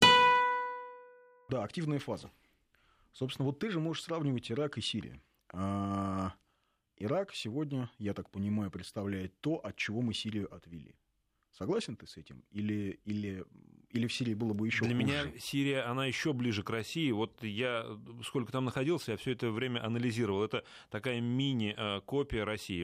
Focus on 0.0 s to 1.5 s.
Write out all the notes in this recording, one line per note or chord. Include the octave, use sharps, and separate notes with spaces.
B4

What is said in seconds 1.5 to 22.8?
Да, активная фаза. Собственно, вот ты же можешь сравнивать Ирак и Сирию. А, Ирак сегодня, я так понимаю, представляет то, от чего мы Сирию отвели. Согласен ты с этим? Или, или, или в Сирии было бы еще Для хуже? меня Сирия, она еще ближе к России. Вот я, сколько там находился, я все это время анализировал. Это такая мини-копия России.